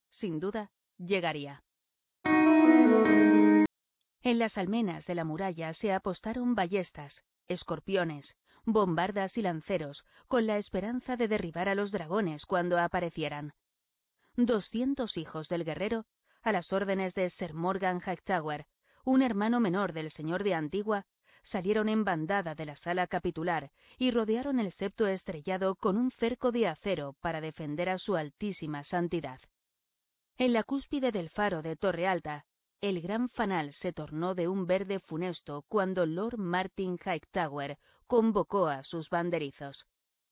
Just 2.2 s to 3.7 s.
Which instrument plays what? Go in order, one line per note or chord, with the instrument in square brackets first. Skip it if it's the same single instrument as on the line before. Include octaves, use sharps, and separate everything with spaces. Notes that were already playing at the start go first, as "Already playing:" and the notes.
[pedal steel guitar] D#4 [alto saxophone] F#4
[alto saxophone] E4
B3
A3
[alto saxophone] G#3 [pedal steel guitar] D#4
[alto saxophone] G#3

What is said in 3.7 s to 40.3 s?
En las almenas de la muralla se apostaron ballestas, escorpiones, bombardas y lanceros, con la esperanza de derribar a los dragones cuando aparecieran. Doscientos hijos del guerrero, a las órdenes de Sir Morgan Hightower, un hermano menor del señor de Antigua, salieron en bandada de la sala capitular y rodearon el septo estrellado con un cerco de acero para defender a su altísima santidad. En la cúspide del faro de Torre Alta, el gran fanal se tornó de un verde funesto cuando Lord Martin Hightower convocó a sus banderizos.